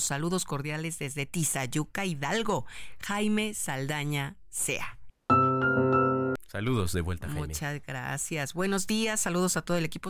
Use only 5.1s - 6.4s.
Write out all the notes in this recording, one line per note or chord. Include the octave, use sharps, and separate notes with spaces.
C3 E6
F6
C3
E6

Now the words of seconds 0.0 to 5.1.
Saludos cordiales desde Tizayuca, Hidalgo. Jaime Saldaña Sea.